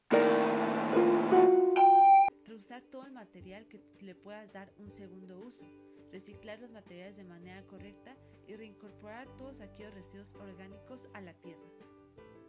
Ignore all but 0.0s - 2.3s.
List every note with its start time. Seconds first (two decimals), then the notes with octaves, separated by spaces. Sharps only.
0.12 D#2 A2 D#4 A#4 D5
0.93 F4 A#4 B4
1.32 F4 F#4
1.77 G5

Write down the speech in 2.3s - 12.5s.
reusar todo el material que le puedas dar un segundo uso, reciclar los materiales de manera correcta y reincorporar todos aquellos residuos orgánicos a la tierra.